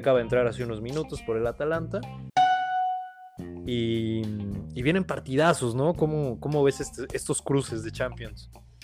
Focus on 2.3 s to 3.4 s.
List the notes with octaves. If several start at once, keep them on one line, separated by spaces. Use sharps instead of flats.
F#5